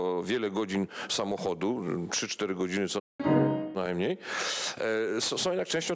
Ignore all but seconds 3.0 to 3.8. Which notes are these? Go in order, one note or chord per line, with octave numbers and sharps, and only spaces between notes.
C#4
F#1 F#2 C#3 G#3 B3 D#4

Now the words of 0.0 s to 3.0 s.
o wiele godzin samochodu, 3-4 godziny co